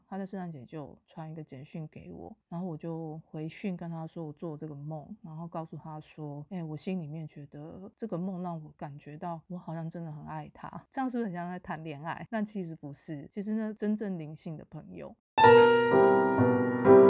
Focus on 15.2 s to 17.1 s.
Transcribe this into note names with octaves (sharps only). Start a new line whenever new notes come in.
A5
B2 A#4 A#5
G3 C4 E4 G4
B2
G3 C4 E4 G4